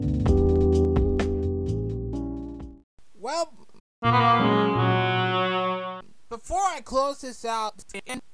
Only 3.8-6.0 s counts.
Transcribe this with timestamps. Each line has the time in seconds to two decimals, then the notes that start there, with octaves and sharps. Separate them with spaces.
4.04 A#2 A#3
4.12 B3
4.20 A#3
4.39 F#3 G#3 C#4
4.75 A#2 F#3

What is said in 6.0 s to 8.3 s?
before I close this out,